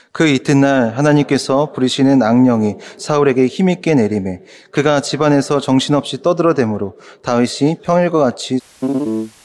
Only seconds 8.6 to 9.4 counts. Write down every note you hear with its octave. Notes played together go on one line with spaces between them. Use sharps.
C3
C#3
C3
D3
A2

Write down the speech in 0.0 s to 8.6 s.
그 이튿날 하나님께서 부리시는 악령이 사울에게 힘있게 내림에 그가 집안에서 정신없이 떠들어대므로 다윗이 평일과 같이